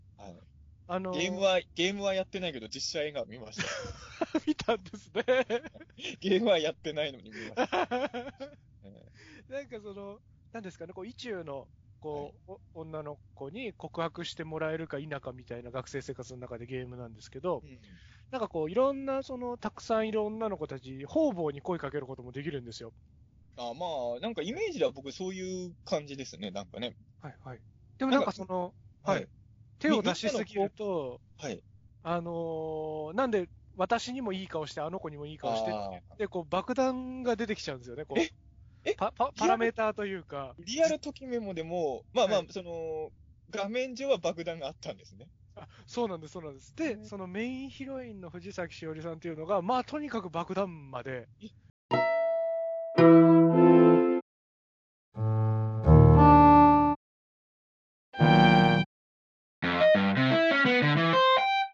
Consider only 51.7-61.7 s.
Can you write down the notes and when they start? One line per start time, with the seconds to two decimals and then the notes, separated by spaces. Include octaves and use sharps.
51.91 E5 A#5
52.98 E3 E4
53.52 C4 F4 A4
55.17 A2
55.85 D#2 A#2
56.17 D4
58.20 A#1 A#2 D#3 F#3 B3 G5
59.64 F2
59.81 D#5
59.95 G2
60.17 C3
60.31 E4
60.51 C#4
60.66 B3
60.82 D3
60.97 E3
61.13 C5
61.38 G5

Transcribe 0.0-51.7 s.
はい。あのー、ゲームは、ゲームはやってないけど、実写映画見ました。見たんですね。ゲームはやってないのに見ました。なんかその、なんですかね、こう、意中の、こう、はい、女の子に告白してもらえるか否かみたいな学生生活の中でゲームなんですけど、うん、なんかこう、いろんな、その、たくさんいる女の子たち、方々に声かけることもできるんですよ。あまあ、なんかイメージでは僕そういう感じですね、なんかね。はいはい。でもなんかその、はい。手を出しすぎると、はい。あのー、なんで、私にもいい顔して、あの子にもいい顔して、で、こう、爆弾が出てきちゃうんですよね、こう。え？パ、パ、パラメーターというか。リアルときメモでも、まあまあ、はい、その、画面上は爆弾があったんですね。あそうなんです、そうなんです。で、そのメインヒロインの藤崎しおりさんっていうのが、まあとにかく爆弾まで、